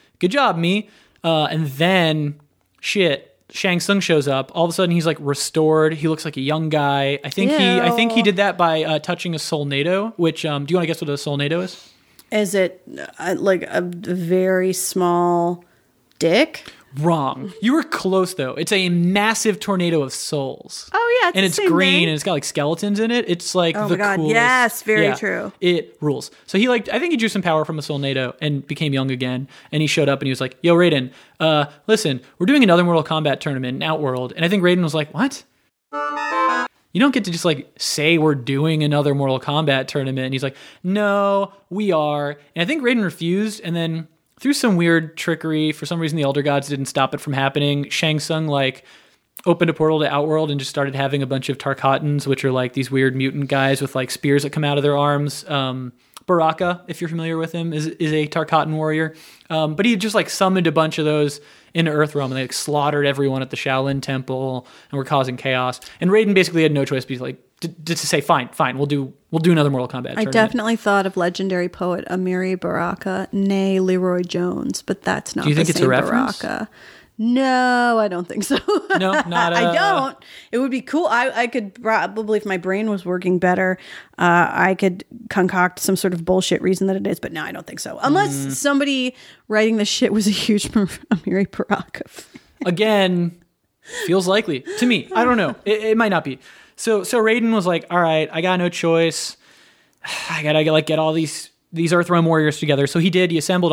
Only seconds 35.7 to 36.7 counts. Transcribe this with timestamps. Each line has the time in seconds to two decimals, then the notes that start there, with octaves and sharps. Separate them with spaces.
35.93 D4 A4
36.16 A5 A#5 D#6
36.31 E4 A4 C5
36.48 B3 F#5 G#5 D#6 F6